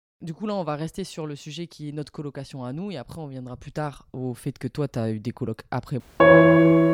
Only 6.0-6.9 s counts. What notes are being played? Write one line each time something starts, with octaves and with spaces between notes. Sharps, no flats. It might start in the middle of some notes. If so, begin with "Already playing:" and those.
E3 C#5